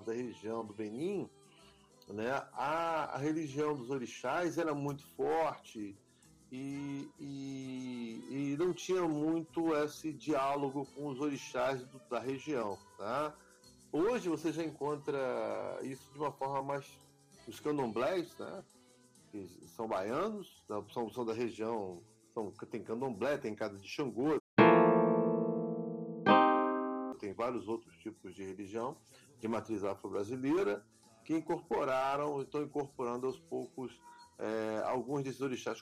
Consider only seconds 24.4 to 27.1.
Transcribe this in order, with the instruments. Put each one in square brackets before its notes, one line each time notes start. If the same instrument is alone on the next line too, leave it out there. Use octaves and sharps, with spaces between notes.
[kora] E3 F3 A3 A#3
C4 D#4 G4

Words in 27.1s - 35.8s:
tem vários outros tipos de religião de matriz afro-brasileira que incorporaram, estão incorporando aos poucos é, alguns desses orixás,